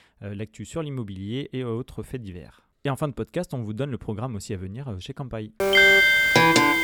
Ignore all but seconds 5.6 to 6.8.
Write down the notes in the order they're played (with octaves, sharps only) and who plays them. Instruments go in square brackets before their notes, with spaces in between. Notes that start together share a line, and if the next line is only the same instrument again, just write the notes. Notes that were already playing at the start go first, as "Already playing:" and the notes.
Already playing: [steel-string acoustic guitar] G3
[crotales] G6 C7 G7
[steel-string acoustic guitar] E3
D3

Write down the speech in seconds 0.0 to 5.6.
l'actu sur l'immobilier et autres faits divers. Et en fin de podcast, on vous donne le programme aussi à venir euh, chez Campai.